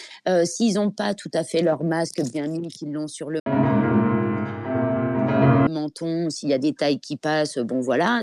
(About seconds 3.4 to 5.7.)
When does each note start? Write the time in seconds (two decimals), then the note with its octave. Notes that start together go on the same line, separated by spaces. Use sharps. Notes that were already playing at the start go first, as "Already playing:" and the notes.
3.46 C#3
3.52 G#2 C3
3.63 A#2
3.73 G#2
3.83 A#2
3.93 G#2
4.65 C3
4.75 A#2
5.15 G#2 C3
5.28 A#2 C#3
5.42 A#2 C#3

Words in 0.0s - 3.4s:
Euh, s'ils n'ont pas tout à fait leur masque bien mis, qu'ils l'ont sur le